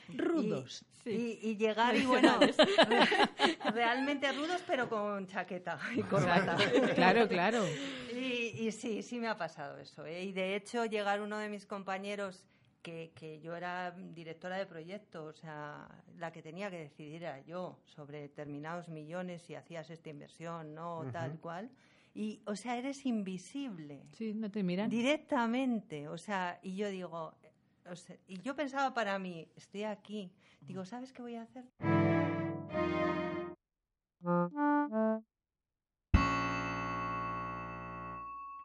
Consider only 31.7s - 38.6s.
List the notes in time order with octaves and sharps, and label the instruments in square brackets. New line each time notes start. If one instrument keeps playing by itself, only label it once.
[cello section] G#2 D3 E3 F#3 E4
F2 D#3 G3 D#4 F4 D#5
[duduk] F3
D4
A3
[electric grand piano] A#1 [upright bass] C#4 [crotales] C#6 E7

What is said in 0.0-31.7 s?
Rudos. Y, llegar y bueno, realmente rudos, pero con chaqueta y corbata. Claro, claro. Y, y sí, sí me ha pasado eso. ¿eh? Y de hecho, llegar uno de mis compañeros, que, que yo era directora de proyecto, o sea, la que tenía que decidir era yo sobre determinados millones, si hacías esta inversión, no, tal cual. Y, o sea, eres invisible Sí, no te miran. directamente. O sea, y yo digo, eh, o sea, y yo pensaba para mí, estoy aquí, digo, ¿sabes qué voy a hacer?